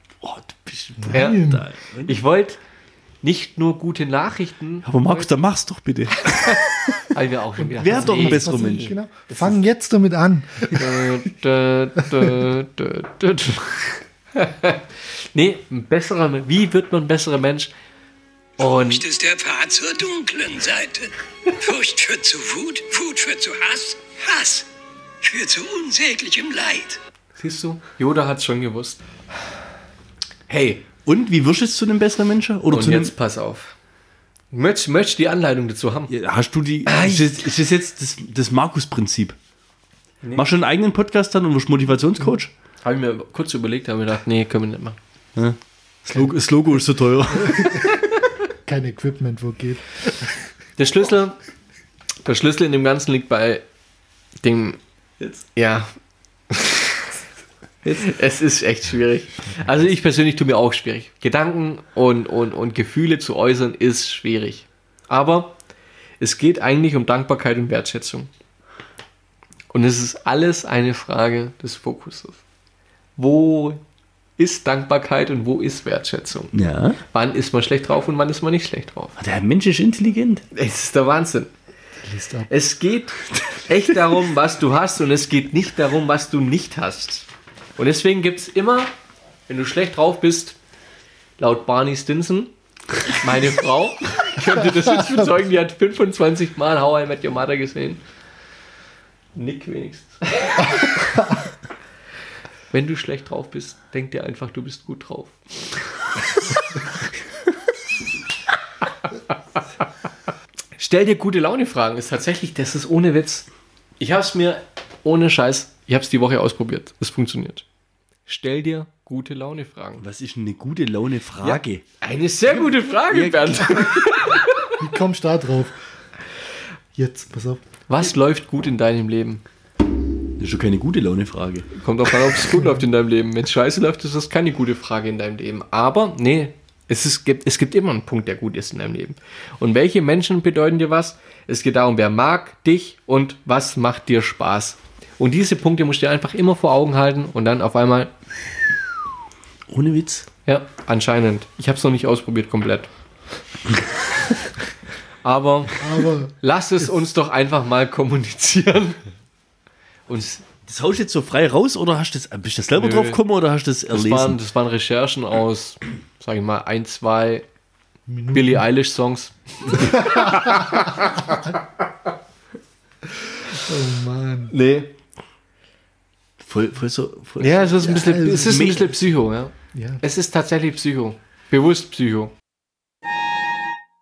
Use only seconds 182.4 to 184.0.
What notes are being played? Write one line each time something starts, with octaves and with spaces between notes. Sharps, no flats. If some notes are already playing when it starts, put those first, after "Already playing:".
G#5 A#5